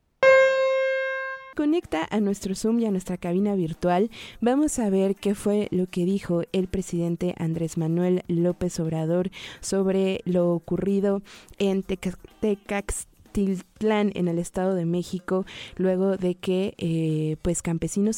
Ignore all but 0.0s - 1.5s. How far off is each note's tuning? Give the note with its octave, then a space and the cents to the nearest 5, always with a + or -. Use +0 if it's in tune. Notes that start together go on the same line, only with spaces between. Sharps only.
C5 +20